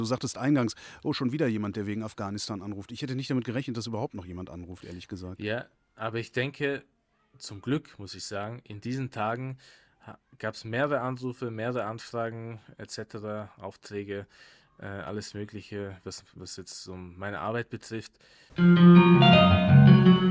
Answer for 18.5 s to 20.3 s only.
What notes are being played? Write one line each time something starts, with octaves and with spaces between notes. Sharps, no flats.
F3
F3
F#3
C#2
F5
F#2 D#5
F#2
C#2
F#3
F#3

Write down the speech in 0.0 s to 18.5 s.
Du sagtest eingangs, oh, schon wieder jemand, der wegen Afghanistan anruft. Ich hätte nicht damit gerechnet, dass überhaupt noch jemand anruft, ehrlich gesagt. Ja, aber ich denke, zum Glück muss ich sagen, in diesen Tagen gab es mehrere Anrufe, mehrere Anfragen etc., Aufträge, äh, alles Mögliche, was, was jetzt so meine Arbeit betrifft,